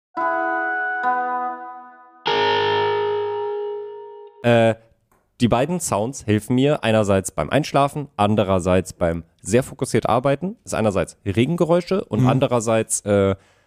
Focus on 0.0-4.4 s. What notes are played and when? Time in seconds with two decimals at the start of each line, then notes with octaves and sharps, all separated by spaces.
0.17 E4 G#4 F#5
1.03 B3
2.27 G#4 A#4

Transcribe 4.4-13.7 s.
Äh, die beiden Sounds helfen mir einerseits beim Einschlafen, andererseits beim sehr fokussiert arbeiten. Das ist einerseits Regengeräusche und andererseits äh,